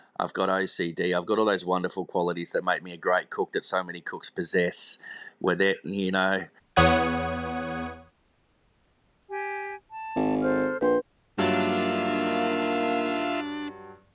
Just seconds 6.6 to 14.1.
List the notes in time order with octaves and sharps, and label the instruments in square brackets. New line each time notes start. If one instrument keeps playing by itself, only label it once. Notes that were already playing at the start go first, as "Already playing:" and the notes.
[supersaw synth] E2 B3 C#5 F#5 D#6 G#6
[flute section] G4 G#5
A5
[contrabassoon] G#1
[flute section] A4 C5 F6
[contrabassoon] A#1 [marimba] B4 [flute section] C6 G6
[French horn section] D2 D#3 A#3 [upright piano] G2 F#3 [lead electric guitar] D4 [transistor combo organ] F4 E5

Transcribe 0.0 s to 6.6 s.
I've got OCD. I've got all those wonderful qualities that make me a great cook that so many cooks possess. Where they're, you know,